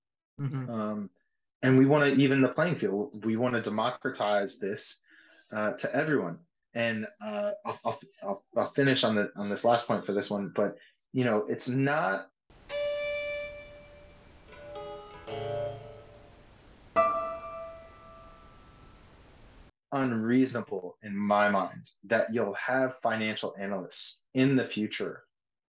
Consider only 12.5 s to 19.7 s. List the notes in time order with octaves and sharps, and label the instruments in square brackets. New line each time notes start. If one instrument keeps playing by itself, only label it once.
[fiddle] D5
[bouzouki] D3 E3
[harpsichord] G#4
[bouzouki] E3 A4
[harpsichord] A2 C#3 [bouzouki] F#3 G3 D4
[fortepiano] E5 D6 E6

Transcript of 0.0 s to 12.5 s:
Mm-hmm. Um, and we want to even the playing field. We want to democratize this uh, to everyone. And uh, I'll, I'll, I'll finish on the on this last point for this one. But you know, it's not